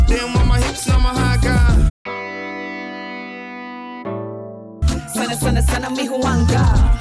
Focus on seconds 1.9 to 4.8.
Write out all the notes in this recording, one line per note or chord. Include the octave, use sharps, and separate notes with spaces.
G2 B3 E4
A2 G3 A3